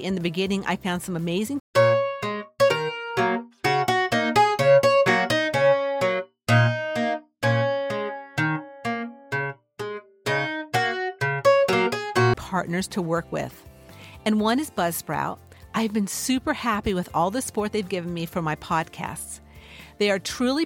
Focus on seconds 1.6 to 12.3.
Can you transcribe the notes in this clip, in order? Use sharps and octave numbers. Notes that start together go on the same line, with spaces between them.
A#2 C#5
G#3
C#5
D#3 A#4
F#3 A#3
C#3 F#4
F#4
A#3 D#4
G#4
C#3 C#5
C#5
F#3 A#3 F#4
D#4
C#3 C#4
F#3 A#3
A#2 D#4
A#3
A#2 C#4
G#3
D#3
A#3
C#3
G#3
C#3 D#4
A#3 F#4
C#3
C#5
F#3 A#3 A#4
G#4
A#2 F#4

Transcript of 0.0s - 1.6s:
in the beginning, I found some amazing